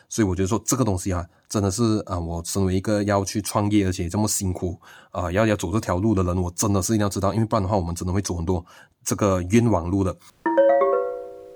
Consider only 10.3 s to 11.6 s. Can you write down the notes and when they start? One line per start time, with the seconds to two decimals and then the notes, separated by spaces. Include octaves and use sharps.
10.46 E4
10.57 C#5
10.69 F5
10.81 G4
10.93 B4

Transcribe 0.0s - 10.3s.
所以我觉得说这个东西啊，真的是啊，我身为一个要去创业而且这么辛苦啊，要要走这条路的人，我真的是一定要知道，因为不然的话，我们真的会走很多。这个冤枉路的，